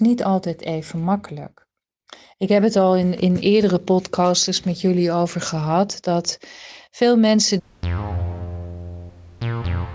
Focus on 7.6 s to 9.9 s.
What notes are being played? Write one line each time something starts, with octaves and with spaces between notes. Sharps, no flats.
F2
G#2
F2
A#2
F2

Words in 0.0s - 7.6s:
niet altijd even makkelijk. Ik heb het al in, in eerdere podcasts met jullie over gehad, dat veel mensen